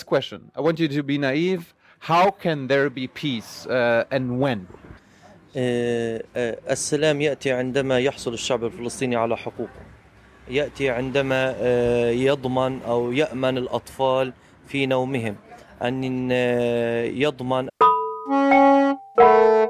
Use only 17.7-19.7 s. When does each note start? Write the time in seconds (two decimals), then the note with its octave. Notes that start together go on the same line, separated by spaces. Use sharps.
17.81 A4 B5 D#6
18.28 C#4
18.51 G5
19.18 A3 A#4 F#5 B5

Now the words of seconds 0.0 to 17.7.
question. I want you to be naive. How can there be peace uh, and when? السلام يأتي عندما يحصل الشعب الفلسطيني على حقوقه يأتي عندما يضمن أو يأمن الأطفال في نومهم أن يضمن